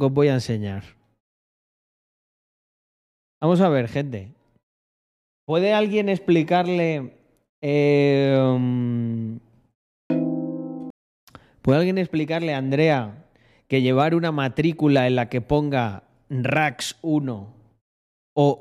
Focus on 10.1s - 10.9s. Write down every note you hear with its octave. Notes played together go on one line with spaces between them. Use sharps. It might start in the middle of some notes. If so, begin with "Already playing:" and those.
Already playing: E3 C4 D#4